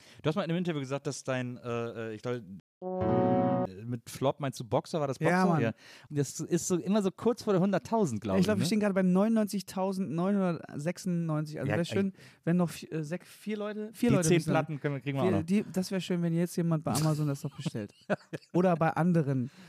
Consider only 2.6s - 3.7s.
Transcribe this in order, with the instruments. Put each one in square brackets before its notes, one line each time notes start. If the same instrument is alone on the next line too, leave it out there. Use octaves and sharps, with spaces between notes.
[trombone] F#3
[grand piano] A2
B2
C3
B2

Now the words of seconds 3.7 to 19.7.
mit Flop meinst du Boxer, war das Boxer? Ja, Mann. Und das ist so immer so kurz vor der 100.000, glaube ich. ich glaube, wir ne? stehen gerade bei 99.996. Also Ja, wäre schön, wenn noch vier, äh, sech, vier Leute, vier Die Leute zehn Platten können, wir- kriegen wir auch noch. die, das wäre schön, wenn jetzt jemand bei Amazon das doch bestellt. Oder bei anderen